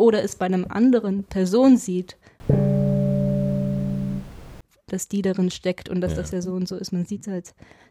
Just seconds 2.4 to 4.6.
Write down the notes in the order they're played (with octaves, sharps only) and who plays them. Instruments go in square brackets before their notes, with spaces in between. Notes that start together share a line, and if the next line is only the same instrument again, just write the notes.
[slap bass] C#3 G3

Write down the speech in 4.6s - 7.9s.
dass die darin steckt und dass ja. das ja so und so ist. Man sieht halt